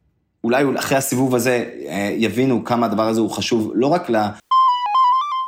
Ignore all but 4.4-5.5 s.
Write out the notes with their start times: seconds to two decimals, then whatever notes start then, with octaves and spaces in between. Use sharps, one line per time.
4.51 C6
4.68 B5
4.86 G#5
4.95 C6
5.04 B5
5.12 C6
5.21 D6
5.32 C6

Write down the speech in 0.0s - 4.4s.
אולי אחרי הסיבוב הזה אה, יבינו כמה הדבר הזה הוא חשוב, לא רק